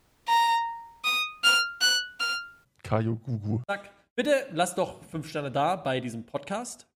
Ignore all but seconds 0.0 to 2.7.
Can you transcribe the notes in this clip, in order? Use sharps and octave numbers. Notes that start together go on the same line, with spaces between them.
A#5
D#6
F6
F#6
F6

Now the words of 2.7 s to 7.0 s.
Kayo Gugu. Zack. Bitte lasst doch fünf Sterne da bei diesem Podcast.